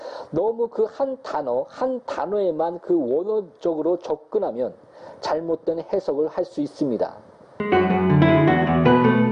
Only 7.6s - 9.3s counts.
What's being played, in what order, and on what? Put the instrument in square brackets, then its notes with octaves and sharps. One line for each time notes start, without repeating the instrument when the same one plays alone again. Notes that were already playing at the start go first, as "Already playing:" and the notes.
Already playing: [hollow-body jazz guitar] G#3
F#2 F#4
F#2
D3
E4
G#3
E2 F#4
E2
B2 B4
A3